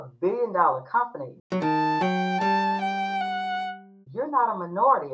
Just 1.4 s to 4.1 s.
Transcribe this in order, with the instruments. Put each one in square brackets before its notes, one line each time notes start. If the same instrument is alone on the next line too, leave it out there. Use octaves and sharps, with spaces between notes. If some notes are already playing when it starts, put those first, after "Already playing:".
[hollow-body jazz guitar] F#3
[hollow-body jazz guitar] D#3 [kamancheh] A5
[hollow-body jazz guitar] F#3 [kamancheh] G5
[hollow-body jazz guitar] G3 [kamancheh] A5
[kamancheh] G5
F#5